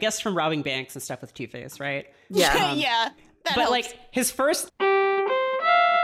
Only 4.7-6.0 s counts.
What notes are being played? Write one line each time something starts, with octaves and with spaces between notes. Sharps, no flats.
G4
C5
E5 F5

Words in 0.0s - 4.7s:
guess from robbing banks and stuff with Two Face, right? Yeah. yeah. That but helps. like his first